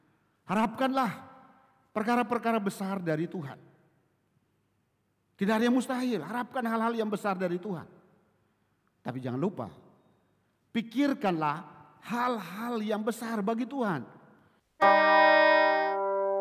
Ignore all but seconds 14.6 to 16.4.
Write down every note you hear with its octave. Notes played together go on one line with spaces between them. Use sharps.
G3 D#4